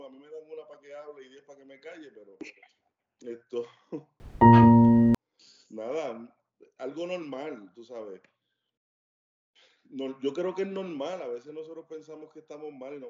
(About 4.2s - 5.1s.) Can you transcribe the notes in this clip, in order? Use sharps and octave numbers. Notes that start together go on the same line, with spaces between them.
A#2 A#5
A#2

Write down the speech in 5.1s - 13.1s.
nada, algo normal, tú sabes. No, yo creo que es normal, a veces nosotros pensamos que estamos mal y no